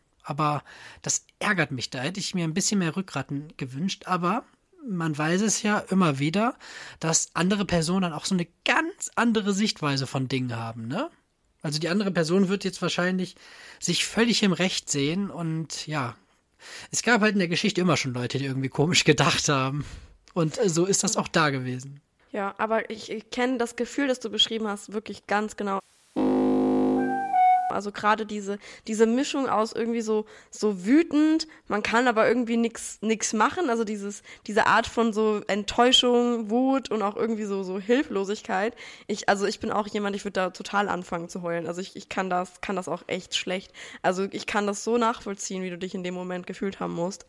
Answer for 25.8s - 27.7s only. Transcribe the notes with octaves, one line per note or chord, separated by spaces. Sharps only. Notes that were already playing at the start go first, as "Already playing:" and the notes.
G#1
G5
F#5